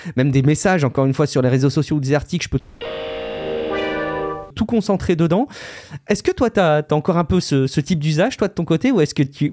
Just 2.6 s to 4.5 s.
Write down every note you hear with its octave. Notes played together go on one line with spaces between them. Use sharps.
A#4 C5 D#5
D#2
G4 B4 D5